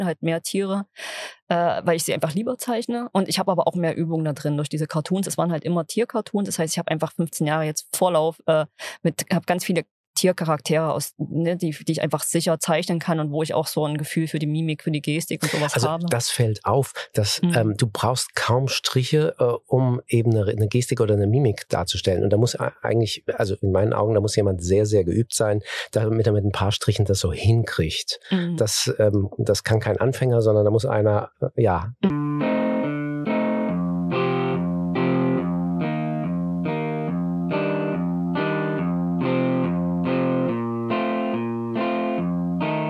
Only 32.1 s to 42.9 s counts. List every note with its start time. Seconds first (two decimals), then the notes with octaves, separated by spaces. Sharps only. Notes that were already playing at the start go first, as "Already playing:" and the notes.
Already playing: D3
32.41 A3 C4 D#4
32.83 D3
33.27 A3 C4 D#4
33.69 F2
34.11 C3 F3 C4 G4
34.54 F2
34.95 C3 F3 C4 G4
35.38 F2
35.81 D#3 A#3
36.24 F2
36.65 D#3 A#3
37.08 F2
37.51 D#3 G3 D4
37.94 F2
38.35 D#3 G3 D4
38.78 F2
39.21 C3 F3 C4
39.64 F2
40.05 C3 F3 C4
40.49 A#2
40.90 A3 C4 F4
41.34 A#2
41.76 A3 C4 F4
42.18 F2
42.61 D#3 A3 D#4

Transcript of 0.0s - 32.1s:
halt mehr Tiere, äh, weil ich sie einfach lieber zeichne. Und ich habe aber auch mehr Übungen da drin durch diese Cartoons. Es waren halt immer Tiercartoons. Das heißt, ich habe einfach 15 Jahre jetzt Vorlauf äh, mit, habe ganz viele Tiercharaktere aus, ne, die, die ich einfach sicher zeichnen kann und wo ich auch so ein Gefühl für die Mimik, für die Gestik und sowas Also habe. das fällt auf, dass Mhm. ähm, du brauchst kaum Striche, äh, um eben eine, eine Gestik oder eine Mimik darzustellen. Und da muss eigentlich, also in meinen Augen, da muss jemand sehr, sehr geübt sein, damit er mit ein paar Strichen das so hinkriegt. Mhm. Das, ähm, das kann kein Anfänger, sondern da muss einer äh, ja Mhm.